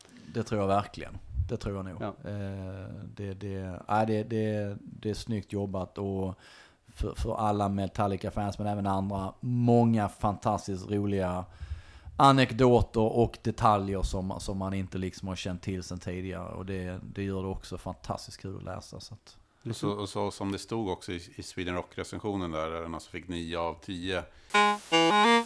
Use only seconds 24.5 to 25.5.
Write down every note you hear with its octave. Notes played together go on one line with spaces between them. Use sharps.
G#3
E3
G#3
A#3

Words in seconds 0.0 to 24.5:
Det tror jag verkligen. Det tror jag nog. Ja. Det, det, nej, det, det, det är snyggt jobbat och för, för alla Metallica-fans men även andra. Många fantastiskt roliga anekdoter och detaljer som, som man inte liksom har känt till sedan tidigare. Och det, det gör det också fantastiskt kul att läsa. Så att, Och så, och så som det stod också i, i Sweden Rock-recensionen där, där den alltså fick 9 av 10.